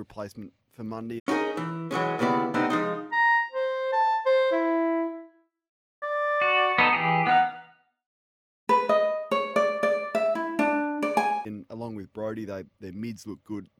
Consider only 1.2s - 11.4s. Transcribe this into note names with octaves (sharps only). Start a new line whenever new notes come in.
C#4 D#4 G4 G#4 A#4
E3
E3 F#3 G#3 C#4
D#2 C#3 B3 E4 D5
C3 A3 B3 C4 D4 D#4
F3 G#3 D#4
A#5
C5
A5
C5
E4
D5
F#4
B3 D#4 A4
E3 G4 G#4
B3 D#4 F5 F#5
B4
D#5
C#5
D5
D5
E5
E4
D4
D5
G#5